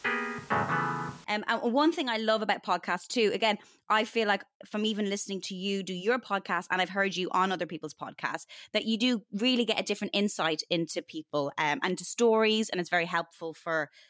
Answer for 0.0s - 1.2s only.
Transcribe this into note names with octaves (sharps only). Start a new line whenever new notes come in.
A#3 B3 G4 G#4 B4
E2 A2 C#3 F#3 G#3 A3
C#3 E3 F3 A3 B3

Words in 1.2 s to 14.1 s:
Um, and one thing I love about podcasts too, again, I feel like from even listening to you do your podcast, and I've heard you on other people's podcasts, that you do really get a different insight into people um, and to stories, and it's very helpful for